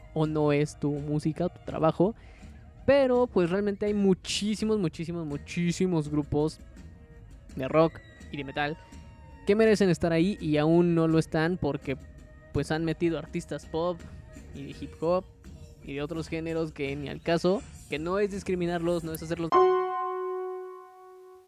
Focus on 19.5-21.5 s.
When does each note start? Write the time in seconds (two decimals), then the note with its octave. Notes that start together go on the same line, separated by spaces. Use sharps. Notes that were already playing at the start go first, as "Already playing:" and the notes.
19.52 F#4 C6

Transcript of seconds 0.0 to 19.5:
o no es tu música, tu trabajo. Pero pues realmente hay muchísimos, muchísimos, muchísimos grupos de rock y de metal que merecen estar ahí y aún no lo están porque pues han metido artistas pop y de hip hop y de otros géneros que ni al caso, que no es discriminarlos, no es hacerlos